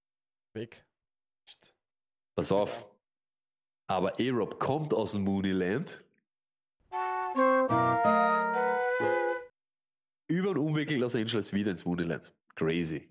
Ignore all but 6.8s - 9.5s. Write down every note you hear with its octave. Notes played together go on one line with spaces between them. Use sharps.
F#4 A5
C4 C5 C#6
F#2 B2 E4 A#4 F5 D6
F#3 A3 D#5 D#6
B4 F#5
F4 G#4 C5 G#5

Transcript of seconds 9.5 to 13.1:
Über den Umweg Los Angeles wieder ins Mooneyland. Crazy.